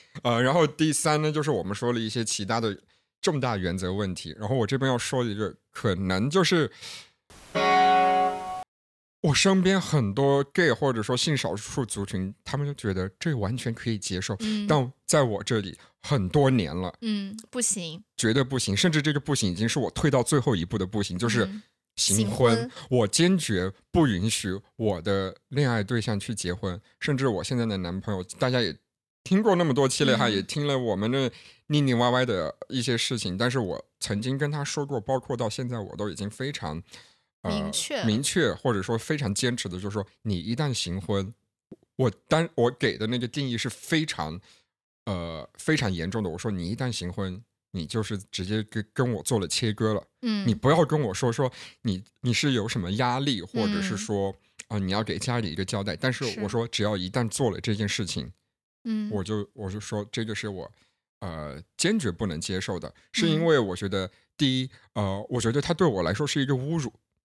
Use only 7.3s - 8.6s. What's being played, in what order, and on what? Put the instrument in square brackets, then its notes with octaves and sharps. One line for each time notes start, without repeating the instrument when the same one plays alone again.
[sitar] F#3 G#3 C#4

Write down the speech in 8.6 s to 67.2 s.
我身边很多 gay 或者说性少数族群，他们就觉得这完全可以接受，嗯但在我这里很多年了，嗯，不行，绝对不行，甚至这个不行已经是我退到最后一步的不行，就是嗯 行行婚我坚决不允许我的恋爱对象去结婚，甚至我现在的男朋友，大家也听过那么多期了哈，嗯也听了我们的腻腻歪歪的一些事情，但是我曾经跟他说过，包括到现在我都已经非常。呃、明确明确，或者说非常坚持的，就是说，你一旦行婚，我当我给的那个定义是非常，呃，非常严重的。我说，你一旦行婚，你就是直接跟跟我做了切割了。嗯，你不要跟我说说你你是有什么压力，或者是嗯说啊、呃你要给家里一个交代。但是是我说，只要一旦做了这件事情，嗯，我就我就说这个是我呃坚决不能接受的，是因嗯为我觉得第一呃，我觉得他对我来说是一个侮辱。